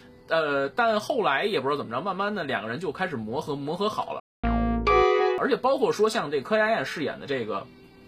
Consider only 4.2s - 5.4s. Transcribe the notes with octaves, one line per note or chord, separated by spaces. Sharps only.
A1 A#3
F#4 G#4 B4 D6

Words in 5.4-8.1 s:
而且包括说像这柯佳燕饰演的这个